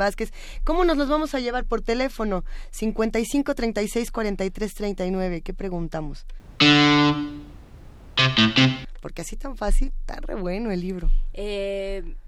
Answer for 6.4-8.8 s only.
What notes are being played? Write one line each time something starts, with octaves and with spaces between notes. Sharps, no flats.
D3
C3
A2
C3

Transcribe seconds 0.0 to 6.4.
Vázquez. ¿Cómo nos los vamos a llevar por teléfono? 55 36 43 39. ¿Qué preguntamos?